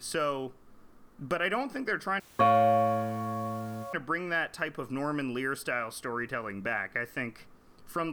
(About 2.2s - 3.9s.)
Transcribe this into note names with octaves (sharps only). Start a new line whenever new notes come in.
A2 C#5 F5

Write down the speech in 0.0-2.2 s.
So, but I don't think they're trying